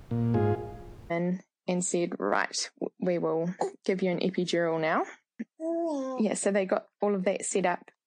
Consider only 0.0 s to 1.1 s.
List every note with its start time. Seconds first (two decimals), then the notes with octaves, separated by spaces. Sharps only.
0.11 A#2
0.34 G#2 F4 G#4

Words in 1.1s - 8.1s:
in and said, right, we will give you an epidural now. Yeah, so they got all of that set up